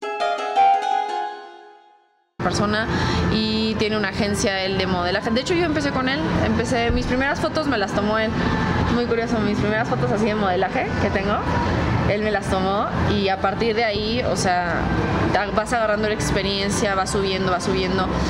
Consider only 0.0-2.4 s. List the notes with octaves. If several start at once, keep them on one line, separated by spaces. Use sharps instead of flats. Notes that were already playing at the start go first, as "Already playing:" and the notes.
G#4 E5
D5 D#5 F5
G#4 E5 F#5
B4 F5 G5
G#4
F#5 G#5
G#4
F4 F#5 G#5